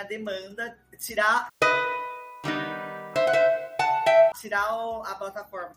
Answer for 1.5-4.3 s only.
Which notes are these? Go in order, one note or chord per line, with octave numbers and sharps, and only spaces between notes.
B4 D#5
D#3 G3 B3 D#4
C5 E5
F#5
C5 E5
F#5 A5
E5 G5